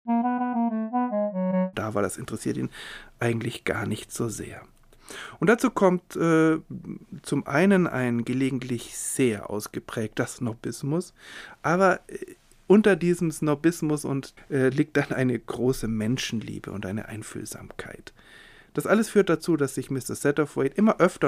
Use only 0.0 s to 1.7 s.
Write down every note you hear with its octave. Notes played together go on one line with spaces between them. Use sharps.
A#3
B3
B3
A#3
A3
B3
G#3
F#3
F#3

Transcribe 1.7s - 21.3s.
da war, das interessiert ihn eigentlich gar nicht so sehr. Und dazu kommt äh, zum einen ein gelegentlich sehr ausgeprägter Snobismus, aber äh, unter diesem Snobismus und äh, liegt dann eine große Menschenliebe und eine Einfühlsamkeit. Das alles führt dazu, dass sich Mr. Satterthwaite immer öfter